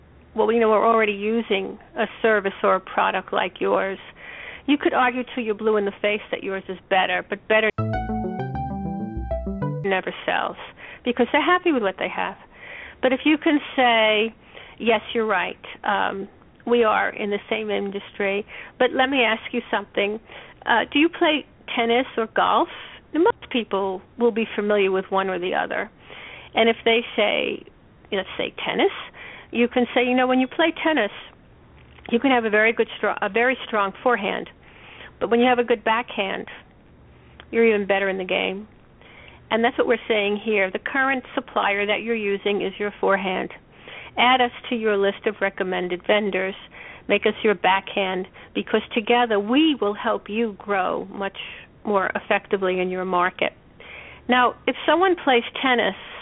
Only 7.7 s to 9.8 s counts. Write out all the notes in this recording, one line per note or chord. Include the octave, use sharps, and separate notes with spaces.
A2 E5
A1 F#5
A3
F#3
C3 G5
D2 G5
G3
E3
A2
B1
B1 E5
G3
D3 B4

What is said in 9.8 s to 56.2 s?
never sells because they're happy with what they have. But if you can say, yes, you're right, um, we are in the same industry, but let me ask you something. Uh, do you play tennis or golf? And most people will be familiar with one or the other. And if they say, let's say tennis, you can say, you know, when you play tennis, you can have a very good, strong, a very strong forehand, but when you have a good backhand, you're even better in the game. And that's what we're saying here. The current supplier that you're using is your forehand. Add us to your list of recommended vendors. Make us your backhand because together we will help you grow much more effectively in your market. Now, if someone plays tennis,